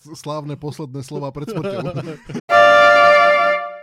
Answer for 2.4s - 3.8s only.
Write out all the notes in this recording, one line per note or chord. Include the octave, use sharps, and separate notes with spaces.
D5 F5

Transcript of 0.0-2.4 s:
slávne posledné slova pred smrťou.